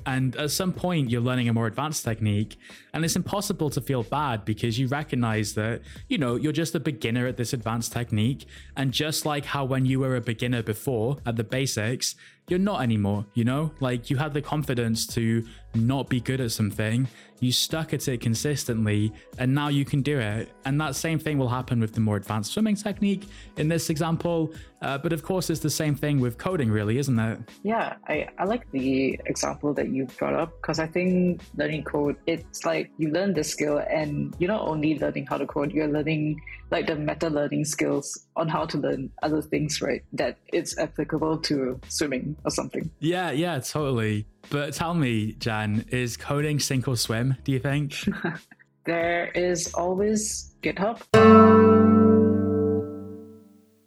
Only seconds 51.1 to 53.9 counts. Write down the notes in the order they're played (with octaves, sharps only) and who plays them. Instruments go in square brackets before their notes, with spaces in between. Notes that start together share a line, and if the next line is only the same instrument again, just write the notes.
[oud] G2 A3